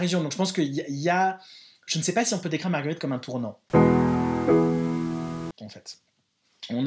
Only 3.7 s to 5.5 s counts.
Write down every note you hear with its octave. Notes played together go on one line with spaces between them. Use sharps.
E2 B2 G#3 B3
E3 B3 E4 G#4